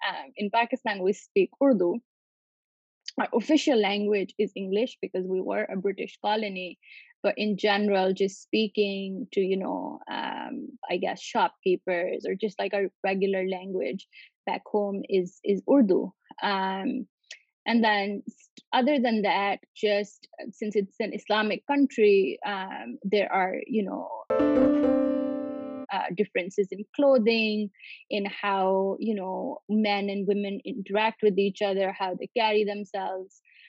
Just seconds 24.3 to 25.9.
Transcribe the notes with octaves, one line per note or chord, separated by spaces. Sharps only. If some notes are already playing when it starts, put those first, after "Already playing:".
Already playing: A4 C5 D5 E5
D4
C4
D4
C4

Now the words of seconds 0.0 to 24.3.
Um, in pakistan we speak urdu. Our official language is english because we were a british colony but in general just speaking to you know um, i guess shopkeepers or just like our regular language back home is is urdu. Um, and then other than that just uh, since it's an islamic country um, there are you know